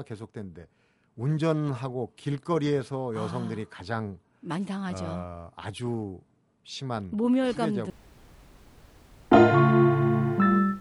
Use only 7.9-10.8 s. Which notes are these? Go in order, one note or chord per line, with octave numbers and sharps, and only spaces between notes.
A2 F4 A#4 D#5 F#5
C#3 C#6
G3 E6 A6